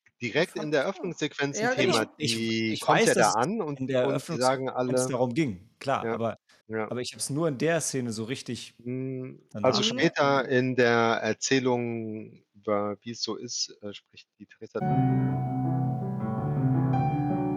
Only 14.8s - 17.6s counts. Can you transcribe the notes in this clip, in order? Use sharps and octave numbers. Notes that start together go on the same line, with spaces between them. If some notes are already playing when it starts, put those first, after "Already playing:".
Already playing: D2 F#3 F#5
C3
G3
C2
C3
E3
A2
G3
A2
D2
C3
E3
D2 G5
D3
F#3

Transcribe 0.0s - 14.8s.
Direkt in der. Öffnungssequenz Ja, ein genau. Thema. Ich- Die ich kommt weiß, ja da an und, in der und die Öffnungs- sagen Wenn es alle, darum ging, klar, Ja. aber, ja. aber ich habe es nur in der Szene so richtig. Danach- Also später in der Erzählung über wie es so ist, äh, spricht die Teresa